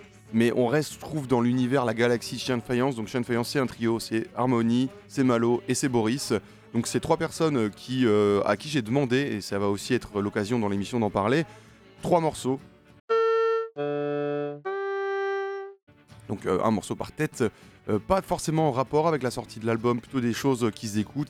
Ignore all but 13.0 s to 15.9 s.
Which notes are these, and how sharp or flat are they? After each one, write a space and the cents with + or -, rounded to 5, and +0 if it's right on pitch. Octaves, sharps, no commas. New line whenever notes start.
A4 +45
D3 -15
G4 +5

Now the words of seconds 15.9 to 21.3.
donc euh, un morceau par tête, euh, pas forcément en rapport avec la sortie de l'album, plutôt des choses qu'ils écoutent,